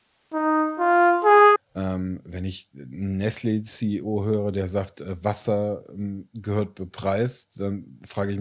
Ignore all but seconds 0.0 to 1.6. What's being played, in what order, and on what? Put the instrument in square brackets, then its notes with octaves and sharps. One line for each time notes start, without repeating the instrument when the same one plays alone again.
[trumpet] D#4
F4
G#4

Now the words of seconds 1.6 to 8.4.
Ähm, wenn ich Nestle-CEO höre, der sagt, äh, Wasser ähm, gehört bepreist, dann frage ich